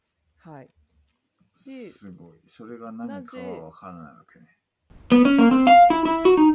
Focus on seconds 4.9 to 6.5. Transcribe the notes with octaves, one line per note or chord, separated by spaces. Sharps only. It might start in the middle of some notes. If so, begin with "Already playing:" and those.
B3
C#4
A#3
C4
F5
E4
E4
F#4
D#4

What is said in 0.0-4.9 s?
はい。う。ですごい。それが何かは分からないわけね。